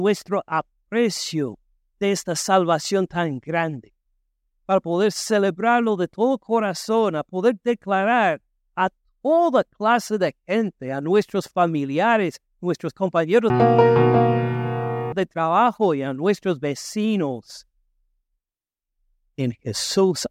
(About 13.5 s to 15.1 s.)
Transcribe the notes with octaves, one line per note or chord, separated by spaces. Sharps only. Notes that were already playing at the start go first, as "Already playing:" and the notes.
Already playing: B2
A#3
A#4
B2
A#3